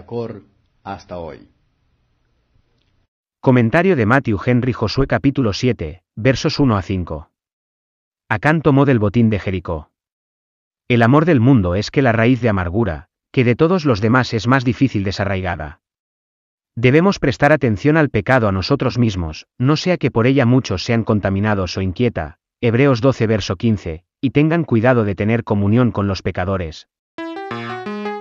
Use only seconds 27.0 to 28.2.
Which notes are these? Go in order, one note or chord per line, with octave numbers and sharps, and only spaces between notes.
E4
G4
A#2
F#4
G#3
G#4